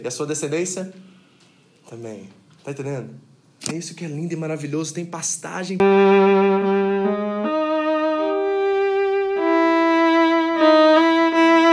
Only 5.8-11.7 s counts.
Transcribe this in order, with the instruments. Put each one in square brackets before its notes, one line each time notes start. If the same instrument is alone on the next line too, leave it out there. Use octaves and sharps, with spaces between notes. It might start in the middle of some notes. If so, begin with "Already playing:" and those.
Already playing: [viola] G3
G3
G#3
D#4
G4
E4
D#4
E4
E4